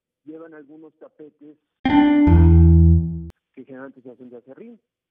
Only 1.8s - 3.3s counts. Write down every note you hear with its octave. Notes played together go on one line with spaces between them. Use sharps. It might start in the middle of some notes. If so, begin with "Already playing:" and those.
C4 D4
E2